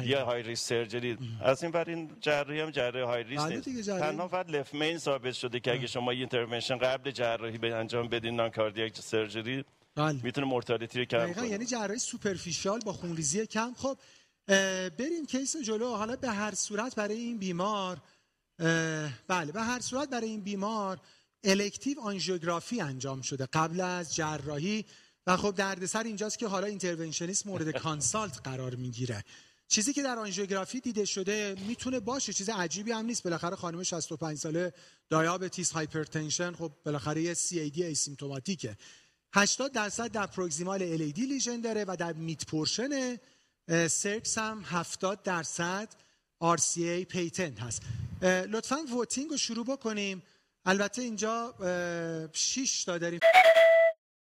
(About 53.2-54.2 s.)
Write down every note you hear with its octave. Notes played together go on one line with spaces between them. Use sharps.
E5
F#5
E5
E5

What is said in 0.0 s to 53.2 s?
یا high risk surgery از این ور این جراحی هم جراحی high risk نیست. تنها فقط left main ثابت شده که اگه شما intervention قبل جراحی به انجام بدین non-cardiac surgery بله. می‌تونه mortality رو کم کنه. یعنی جراحی superficial با خونریزی کم. خب بریم case جلو. حالا به هر صورت برای این بیمار بله به هر صورت برای این بیمار elective آنژیوگرافی انجام شده قبل از جراحی. و خب دردسر اینجاست که حالا interventionist مورد consult قرار می‌گیره. چیزی که در آنژیوگرافی دیده شده می‌تونه باشه چیز عجیبی هم نیست. بالاخره خانم 65 ساله diabetes hypertension خب بالاخره یه CAD asymptomatic ه 80 درصد در proximal LAD lesion داره و در mid portion سرکس هم 70 درصد RCA patent هست. لطفا voting رو شروع بکنیم. البته اینجا 6 تا داریم.